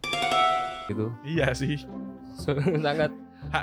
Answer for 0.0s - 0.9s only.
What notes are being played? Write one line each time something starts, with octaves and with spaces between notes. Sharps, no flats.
D6
F5
F#5
E5